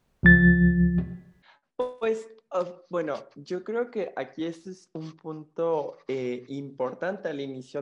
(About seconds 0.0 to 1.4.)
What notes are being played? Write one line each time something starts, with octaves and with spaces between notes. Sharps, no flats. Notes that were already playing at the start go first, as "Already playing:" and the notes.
C#2 F3 A6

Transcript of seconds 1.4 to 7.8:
Pues ah, bueno, yo creo que aquí este es un punto eh, importante al inicio